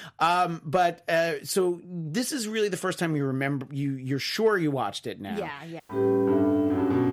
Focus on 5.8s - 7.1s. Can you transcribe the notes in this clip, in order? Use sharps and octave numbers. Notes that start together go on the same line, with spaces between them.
A2 G3 C#4 G4 B4
G2 D4 A4 E5
F#2 C#4 F#4 C#5 F#5
G2
B2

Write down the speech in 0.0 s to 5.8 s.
um, but uh, so this is really the first time you remember you you're sure you watched it now, Yeah, yeah.